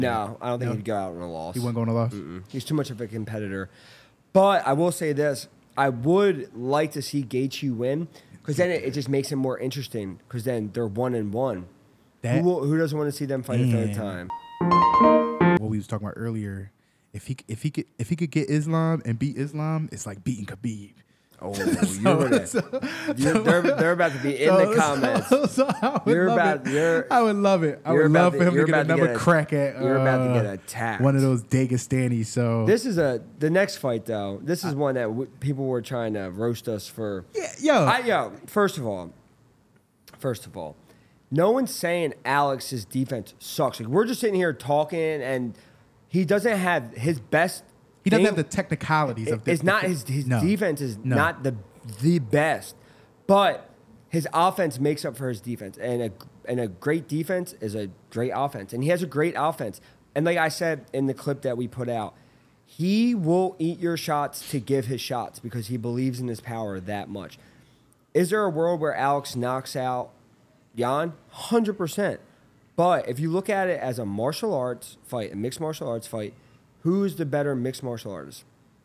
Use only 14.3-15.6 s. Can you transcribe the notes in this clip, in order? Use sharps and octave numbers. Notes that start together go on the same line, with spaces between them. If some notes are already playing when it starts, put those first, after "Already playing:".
Already playing: A#5
F3
C6
A#5
C6
A#3 D#4
F3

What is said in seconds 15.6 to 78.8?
What we was talking about earlier, if he if he could if he could get Islam and beat Islam, it's like beating Khabib. Oh, you're, gonna, So- you're they're, they're about to be in so- the comments. So, so I would You're love about- it. I would love it. I would love to- for him to get to another get a- crack at. you're about to uh, get attacked. One of those Dagestani. So This is a the next fight though. This is one that w- people were trying to roast us for. yeah, yo, I yo, first of all, first of all, no one's saying Alex's defense sucks. Like we're just sitting here talking, and he doesn't have his best. He doesn't have the technicalities of. the- It's not his his no. defense is No. not the the best, but his offense makes up for his defense, and a and a great defense is a great offense, and he has a great offense. And like I said in the clip that we put out, he will eat your shots to give his shots because he believes in his power that much. Is there a world where Alex knocks out Jan? Hundred percent. But if you look at it as a martial arts fight, a mixed martial arts fight, who's the better mixed martial artist?